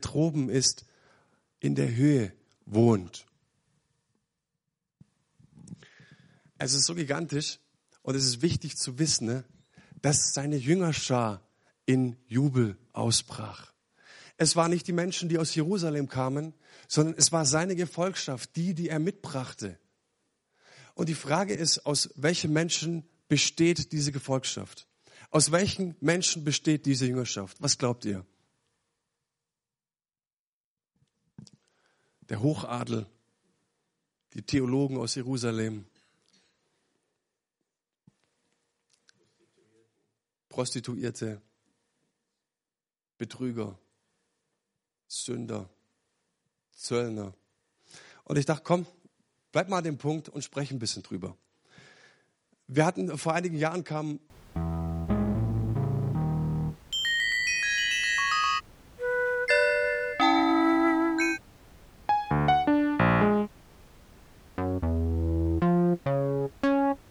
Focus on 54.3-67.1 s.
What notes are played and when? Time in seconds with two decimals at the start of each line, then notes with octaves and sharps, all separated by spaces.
54.56 E2
55.08 C2 A2 G#3
55.35 A#1 A2
55.75 C2 A2 C#3
56.14 D#1 D#3
56.93 G7
57.05 A#6
57.20 B6
57.32 B6
57.47 D#7
57.63 G#6
57.78 F#7
57.91 E7
58.04 A#6
58.18 C#6
58.31 D#6
58.44 C#6
58.99 B4
59.48 B4 D5 A6 C7
60.20 C#4 E4 G5 A5
61.18 G6 C#7 D#7
62.09 G#5
62.31 D2
62.48 F#5
62.67 D4
62.99 A#1
63.21 G#3
64.58 F#2
64.82 E2
65.62 F3
66.06 C#3
66.63 C#4